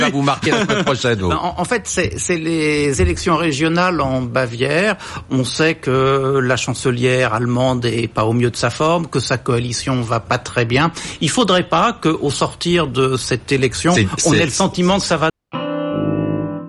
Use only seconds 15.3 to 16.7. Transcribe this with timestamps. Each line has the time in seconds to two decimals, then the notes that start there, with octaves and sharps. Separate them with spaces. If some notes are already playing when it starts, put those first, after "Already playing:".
15.53 E3 C4 D4
15.92 G#1